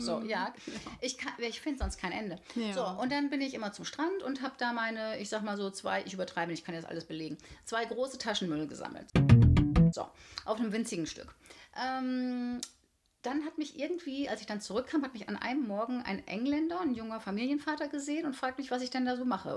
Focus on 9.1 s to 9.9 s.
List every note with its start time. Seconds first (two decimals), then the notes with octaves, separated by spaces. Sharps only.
9.16 C#3
9.29 A#2
9.42 E1
9.57 D3
9.76 E3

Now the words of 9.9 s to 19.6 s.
So, auf einem winzigen Stück. Ähm, dann hat mich irgendwie, als ich dann zurückkam, hat mich an einem Morgen ein Engländer, ein junger Familienvater gesehen und fragt mich, was ich denn da so mache.